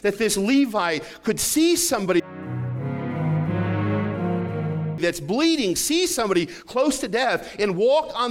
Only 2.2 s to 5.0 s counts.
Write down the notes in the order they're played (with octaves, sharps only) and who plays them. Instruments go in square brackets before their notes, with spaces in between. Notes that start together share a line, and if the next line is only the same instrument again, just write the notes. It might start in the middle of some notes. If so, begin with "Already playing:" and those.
Already playing: [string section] F#2 D#3 F#3
[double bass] B2
[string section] G#2 F3 B3 [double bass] C#3
[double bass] D#3
[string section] G#2 D#3 F#3 [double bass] F3
[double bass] G#3
[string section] G#2 F#3 A#3 [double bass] F3
[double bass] D#3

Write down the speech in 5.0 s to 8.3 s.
that's bleeding, see somebody close to death, and walk on